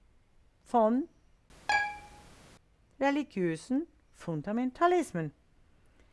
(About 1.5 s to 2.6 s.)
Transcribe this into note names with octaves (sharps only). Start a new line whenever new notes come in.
G#5 D7